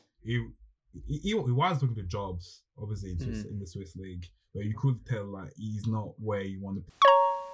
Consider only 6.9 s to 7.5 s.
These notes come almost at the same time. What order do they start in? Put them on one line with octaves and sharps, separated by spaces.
C#6 C#5 A#5